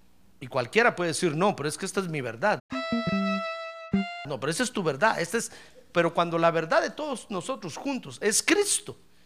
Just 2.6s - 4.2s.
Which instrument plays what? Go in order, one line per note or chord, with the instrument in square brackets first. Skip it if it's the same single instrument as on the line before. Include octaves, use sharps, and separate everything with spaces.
[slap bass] C4 [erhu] E5
[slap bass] A#3
F3
G3
[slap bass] G3 [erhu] F5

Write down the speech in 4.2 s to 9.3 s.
No, pero esa es tu verdad. Esta es, pero cuando la verdad de todos nosotros juntos es Cristo,